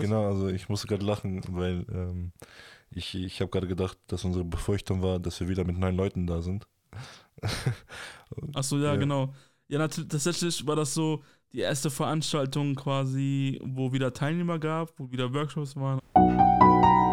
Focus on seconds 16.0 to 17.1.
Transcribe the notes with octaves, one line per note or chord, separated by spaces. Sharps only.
B1 F#5
G5
B1 B5
A#5